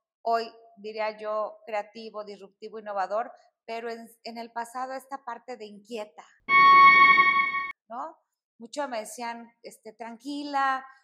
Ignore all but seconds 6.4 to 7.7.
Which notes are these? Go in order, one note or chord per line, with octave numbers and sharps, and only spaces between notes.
C#6 A#6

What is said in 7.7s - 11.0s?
¿no? Muchos me decían, este, tranquila,